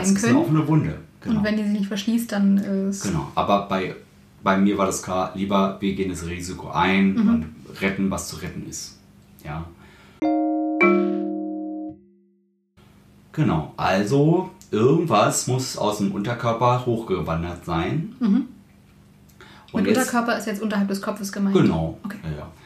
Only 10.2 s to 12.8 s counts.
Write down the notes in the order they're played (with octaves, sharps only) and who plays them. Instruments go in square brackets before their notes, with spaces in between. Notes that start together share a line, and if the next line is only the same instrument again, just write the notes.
[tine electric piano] D#4 C#5 F5
[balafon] G3 F4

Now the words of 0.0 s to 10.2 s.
Das ist eine können. offene Wunde. Genau. Und wenn die sich nicht verschließt, dann äh, ist Genau, aber bei, bei mir war das klar, lieber wir gehen das Risiko ein und retten, was zu retten ist. Ja.